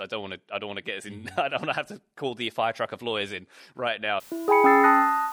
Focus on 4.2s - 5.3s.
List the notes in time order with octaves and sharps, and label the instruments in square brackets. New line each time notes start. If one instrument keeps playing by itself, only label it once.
[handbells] E4
G#4 G5 G#5 B5 C#7
C#4 G5 D#6 E6 A6 C7
A5 D#6 F#6 A#6